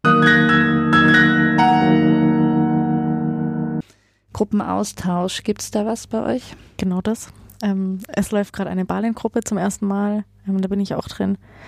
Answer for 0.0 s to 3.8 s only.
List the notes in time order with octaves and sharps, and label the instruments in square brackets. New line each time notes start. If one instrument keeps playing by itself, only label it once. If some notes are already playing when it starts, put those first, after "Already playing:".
[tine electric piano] D#3 F#3 A#3 D#4 [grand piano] D#6 F#6
[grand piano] G#6
F#6 A#6
E6 G#6
[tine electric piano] D#3 F#3 A#3 D#4 [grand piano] E6 G#6
[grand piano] G#6
F#6 A#6
F#5 A#5
[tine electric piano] D#3 F#3 A#3 D#4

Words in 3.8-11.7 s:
Gruppenaustausch. Gibt es da was bei euch? Genau das. Ähm, es läuft gerade eine Balent-Gruppe zum ersten Mal. Ähm, da bin ich auch drin.